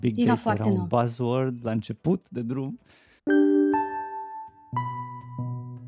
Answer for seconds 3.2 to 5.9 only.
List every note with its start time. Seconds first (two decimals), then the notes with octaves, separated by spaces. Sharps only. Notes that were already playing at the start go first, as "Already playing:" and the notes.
3.27 D4 G4 G6
3.74 A5
4.73 B2 B5
5.38 B2